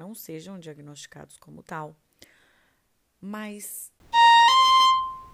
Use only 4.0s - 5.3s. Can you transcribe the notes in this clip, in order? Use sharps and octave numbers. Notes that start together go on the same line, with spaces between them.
A#5
C6